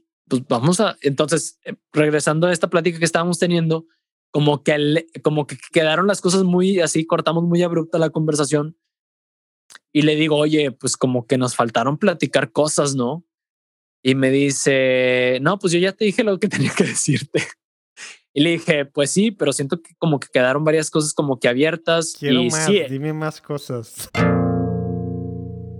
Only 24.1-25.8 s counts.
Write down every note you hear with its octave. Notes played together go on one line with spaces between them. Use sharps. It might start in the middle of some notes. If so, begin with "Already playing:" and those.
F2 A#2 F5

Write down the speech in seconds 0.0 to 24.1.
pues vamos a. Entonces, eh, regresando a esta plática que estábamos teniendo, como que, como que quedaron las cosas muy así, cortamos muy abrupta la conversación. Y le digo, oye, pues como que nos faltaron platicar cosas, ¿no? Y me dice, no, pues yo ya te dije lo que tenía que decirte. Y le dije, pues sí, pero siento que como que quedaron varias cosas como que abiertas. Quiero y más, sí, dime más cosas.